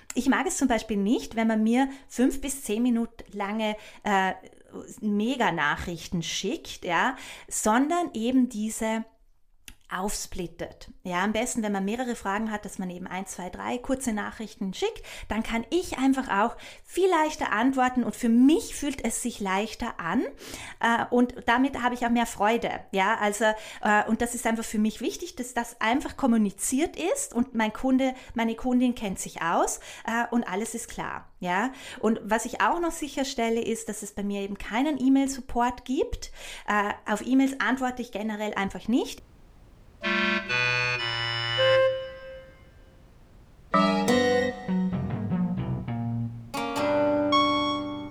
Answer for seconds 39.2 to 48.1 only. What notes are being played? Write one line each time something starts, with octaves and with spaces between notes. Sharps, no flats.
G3 A3 F4
B2 B4 A5
A#2 B5 A6
C5
F3 G3 D4 A#4 E5 G#5
G2 B3 C5 A#6
F#3
F#1 F2 C3 G3
G#2 G3 A3 A#3
F3 F#3 A#3
B1 E2 C3 E3
A#2
A#3 C#4
G2 B2 D4
C#6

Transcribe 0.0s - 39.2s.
ich mag es zum Beispiel nicht, wenn man mir fünf bis zehn Minuten lange äh, Mega-Nachrichten schickt, ja, sondern eben diese aufsplittet. Ja, am besten, wenn man mehrere Fragen hat, dass man eben ein, zwei, drei kurze Nachrichten schickt, dann kann ich einfach auch viel leichter antworten und für mich fühlt es sich leichter an äh, und damit habe ich auch mehr Freude. Ja, also äh, und das ist einfach für mich wichtig, dass das einfach kommuniziert ist und mein Kunde, meine Kundin kennt sich aus äh, und alles ist klar. Ja, und was ich auch noch sicherstelle, ist, dass es bei mir eben keinen E-Mail-Support gibt. Äh, auf E-Mails antworte ich generell einfach nicht.